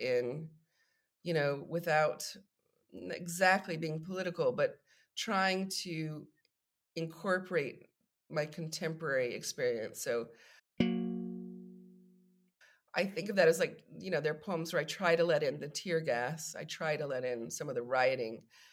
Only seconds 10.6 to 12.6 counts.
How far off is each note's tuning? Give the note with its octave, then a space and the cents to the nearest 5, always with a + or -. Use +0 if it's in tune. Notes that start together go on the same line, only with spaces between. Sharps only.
F#3 -20 A#3 +0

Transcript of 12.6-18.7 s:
I think of that as like, you know, there are poems where I try to let in the tear gas, I try to let in some of the rioting,